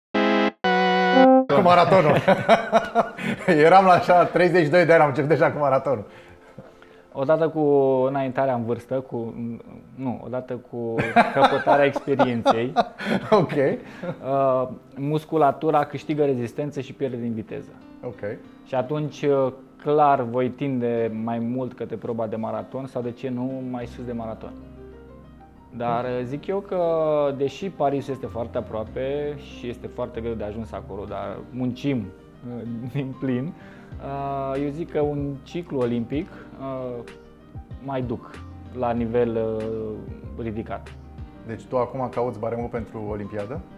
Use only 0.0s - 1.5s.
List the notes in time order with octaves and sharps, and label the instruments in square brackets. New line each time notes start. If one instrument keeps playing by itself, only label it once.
[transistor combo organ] G#3 C4 E4
F#3 B4 F#5
[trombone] C4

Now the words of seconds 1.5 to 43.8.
deja cu maratonul. Eram la așa 32 de ani, am început deja cu maratonul. Odată cu înaintarea în vârstă, cu, nu, odată cu căpătarea experienței, ok. Uh, musculatura câștigă rezistență și pierde din viteză. Ok. Și atunci, uh, clar, voi tinde mai mult către proba de maraton sau, de ce nu, mai sus de maraton. Dar uh, zic eu că, deși Paris este foarte aproape și este foarte greu de ajuns acolo, dar muncim din plin, Uh, eu zic că un ciclu olimpic uh, mai duc la nivel uh, ridicat. Deci tu acum cauți baremul pentru Olimpiadă